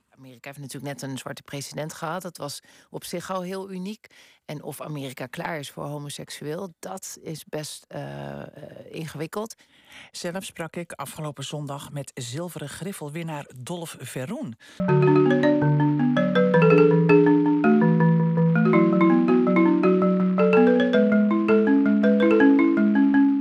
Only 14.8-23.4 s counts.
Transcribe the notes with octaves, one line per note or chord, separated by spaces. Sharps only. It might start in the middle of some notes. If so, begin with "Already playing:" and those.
Already playing: F#3
D3 F#4
F#4
D4
F#4
B3 C#5
D4 D5
D3
D4
B3
F#3 C#5
F#3 B4
E3 B4
A4
D4 G#4
A4
E3
D4 G#4
D4
D4
A3 F#4
E3
E3
E3
E3
A3
F#4
F#3 E4
F#3
E4
B3
B3 F#4
F#3
E4
D4
F#3 F#4
F#3
F#3
F#3 A4
B3 A4
B4
B3 C#5
G#3 B4
G#3
E4
G#3 A4
C#4
G#3
G#3 B4
E4 B4
A4
C#4
E4
G#3
C#4
C#4